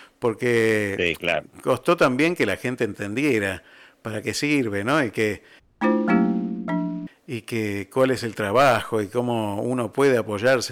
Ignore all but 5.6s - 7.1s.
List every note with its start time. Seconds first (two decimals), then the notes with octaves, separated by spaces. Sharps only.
5.81 A3 D4 E4 F4 C5
6.08 F#3 A3 A#3 C#4 E4 G4
6.68 F3 D4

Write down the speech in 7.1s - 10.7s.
y que cuál es el trabajo y cómo uno puede apoyarse